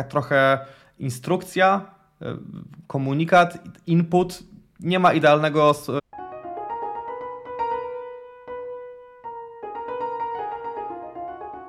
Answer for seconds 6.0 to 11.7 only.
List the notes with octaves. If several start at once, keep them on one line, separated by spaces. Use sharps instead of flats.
G#5
F#4 F#5
D#5
F4 F5
G#4 G#5
A#4 A#5
G#4 G#5
A#4 A#5
B4 B5
B4 B5
B4 B5
A#4 A#5
B4 B5
B4 B5
A#4 A#5
G#4 G#5
A#4 A#5
B4 B5
A#4 A#5
A#4 A#5
F#5
G#4 G#5
A#4 A#5
A#4 A#5
G#4 G#5
F4 F5
D#5
F4 F5
F#4 F#5
G#4 G#5
F#4 F#5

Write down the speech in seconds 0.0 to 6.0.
trochę instrukcja, y, komunikat, input nie ma idealnego